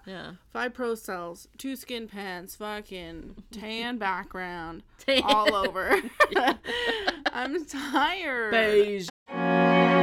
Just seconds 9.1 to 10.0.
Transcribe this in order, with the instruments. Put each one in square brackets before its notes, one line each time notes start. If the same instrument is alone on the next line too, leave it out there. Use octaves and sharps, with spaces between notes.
[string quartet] F3 A#3 C#4 F#4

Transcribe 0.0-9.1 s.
yeah. Five pro cells, two skin pens, fucking tan background, tan. all over. I'm tired. Beige.